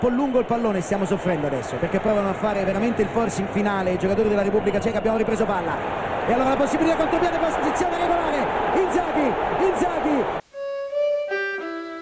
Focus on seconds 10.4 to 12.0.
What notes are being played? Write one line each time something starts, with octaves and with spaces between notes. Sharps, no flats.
C#5
D5
G4
E4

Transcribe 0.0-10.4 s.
po' lungo il pallone stiamo soffrendo adesso perché provano a fare veramente il forcing finale i giocatori della Repubblica Ceca abbiamo ripreso palla. E allora la possibilità contropiede posizione regolare Inzaghi Inzaghi